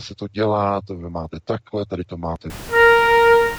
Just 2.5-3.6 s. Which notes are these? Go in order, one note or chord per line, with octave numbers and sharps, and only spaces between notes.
A#4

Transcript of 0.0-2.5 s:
se to dělá, to vy máte takhle, tady to máte